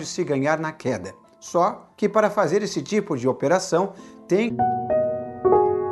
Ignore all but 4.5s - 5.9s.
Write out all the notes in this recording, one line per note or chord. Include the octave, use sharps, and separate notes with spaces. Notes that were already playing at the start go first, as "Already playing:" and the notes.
Already playing: B2 A#3
F#5
D#5
F#4
G#4